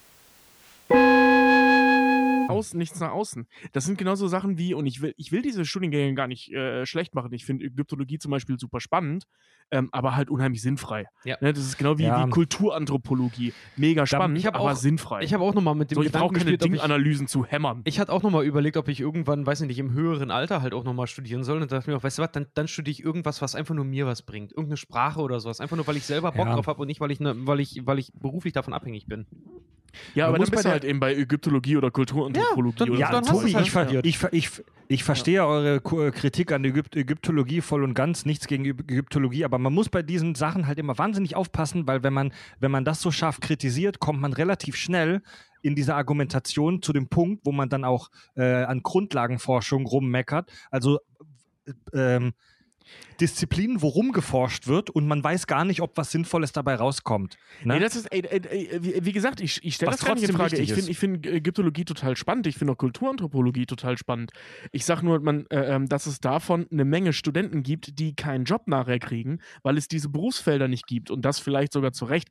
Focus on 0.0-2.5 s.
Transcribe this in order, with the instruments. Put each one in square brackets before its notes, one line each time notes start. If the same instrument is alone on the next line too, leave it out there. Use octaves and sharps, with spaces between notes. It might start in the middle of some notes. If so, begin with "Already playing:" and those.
[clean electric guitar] C4 B4 [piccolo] G#5